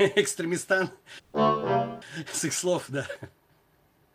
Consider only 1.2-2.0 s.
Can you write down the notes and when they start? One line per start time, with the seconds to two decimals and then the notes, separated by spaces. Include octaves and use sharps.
1.34 D2 D3 A3
1.62 E2 C3 G3 A#3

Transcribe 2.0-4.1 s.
с их слов, да.